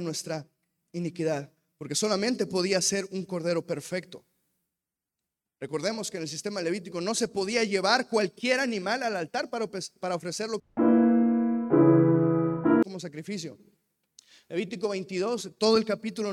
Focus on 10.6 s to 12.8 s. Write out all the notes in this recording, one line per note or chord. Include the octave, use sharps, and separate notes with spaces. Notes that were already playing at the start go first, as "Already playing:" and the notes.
A#3 E4 B4
C#3 E3 B3 E4
A#3 E4 A#4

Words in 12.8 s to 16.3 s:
como sacrificio. Levítico 22, todo el capítulo